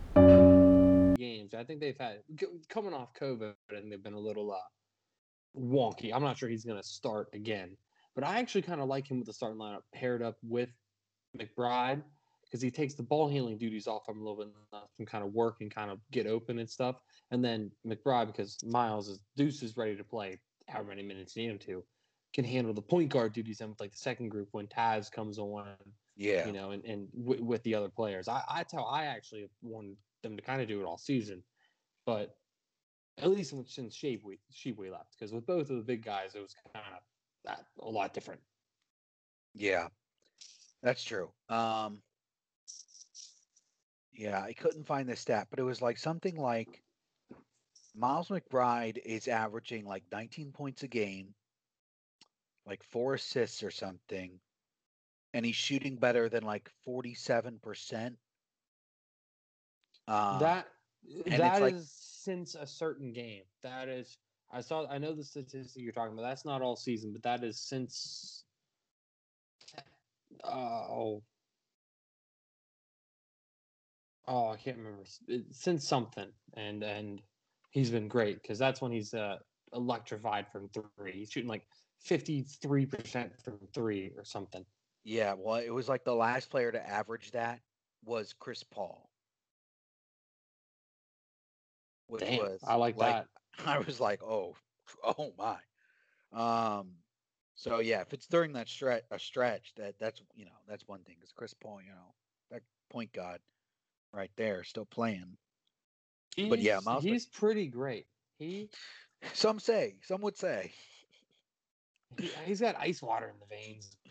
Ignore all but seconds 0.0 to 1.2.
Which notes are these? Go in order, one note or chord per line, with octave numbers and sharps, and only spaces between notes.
F#2 D5
F#2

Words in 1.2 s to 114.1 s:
games. I think they've had coming off COVID, and they've been a little uh, wonky. I'm not sure he's going to start again, but I actually kind of like him with the starting lineup paired up with McBride because he takes the ball handling duties off him a little bit, and kind of work and kind of get open and stuff. And then McBride, because Miles is Deuce is ready to play however many minutes you need him to, can handle the point guard duties and with like the second group when Taz comes on Yeah. you know, and, and w- with the other players. I, that's how I actually wanted them to kind of do it all season. But at least since Tshiebwe, Tshiebwe left, because with both of the big guys, it was kind of that, a lot different. Yeah, that's true. Um, yeah, I couldn't find the stat, but it was like something like Miles McBride is averaging like 19 points a game, like four assists or something, and he's shooting better than like 47%. Um, that it's that like- since a certain game. That is, I saw, I know the statistic you're talking about. That's not all season, but that is since. Oh. Oh, I can't remember. Since something, and and he's been great because that's when he's uh, electrified from three. He's shooting like fifty three percent from three or something. Yeah, well, it was like the last player to average that was Chris Paul. Which Damn, was I like, that. I was like, oh, oh my. Um, so yeah, if it's during that stretch, a stretch, that that's you know that's one thing because Chris Paul, you know, that point guard right there, still playing. He's, But yeah, Miles he's pretty great. He, Some say, some would say. he he's got ice water in the veins,